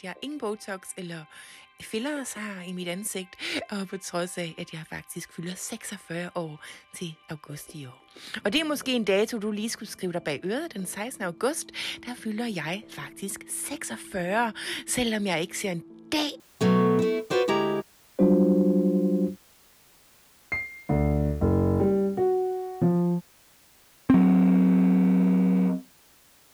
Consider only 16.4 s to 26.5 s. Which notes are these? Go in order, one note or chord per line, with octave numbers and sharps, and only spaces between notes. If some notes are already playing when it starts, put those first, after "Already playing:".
B2 F#3 A3
A3 E4
F4 F#4 B4 C5 D5
D2 G#3 E4 G4 A#5
F#3 G3 D4 F4 F#4 C5
C7
D2
F#1
G3
F#4
F3
F#3 C4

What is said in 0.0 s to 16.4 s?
jeg ingen Botox eller fillers har i mit ansigt, og på trods af, at jeg faktisk fylder 46 år til august i år. Og det er måske en dato, du lige skulle skrive dig bag øret. Den 16. august, der fylder jeg faktisk 46, selvom jeg ikke ser en dag